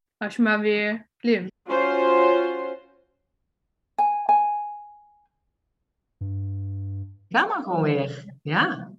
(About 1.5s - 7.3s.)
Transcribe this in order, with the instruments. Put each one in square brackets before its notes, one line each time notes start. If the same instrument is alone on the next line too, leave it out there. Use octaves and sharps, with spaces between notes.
[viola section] C#4 F4 F#4 C5 C6
[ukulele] G#5
G#5
[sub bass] G2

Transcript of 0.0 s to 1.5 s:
Als je maar weer klimt.